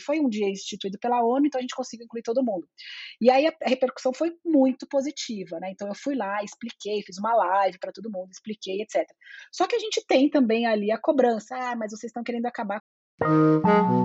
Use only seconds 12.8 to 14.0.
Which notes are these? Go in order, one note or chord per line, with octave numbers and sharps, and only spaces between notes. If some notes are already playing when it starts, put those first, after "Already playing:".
D#3 A#4 C5 D#5
F#3 G#3 A5
B2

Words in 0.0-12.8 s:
E foi um dia instituído pela ONU, então a gente conseguiu incluir todo mundo. E aí a repercussão foi muito positiva, né? Então eu fui lá, expliquei, fiz uma live para todo mundo, expliquei, etc. Só que a gente tem também ali a cobrança, ah, mas vocês estão querendo acabar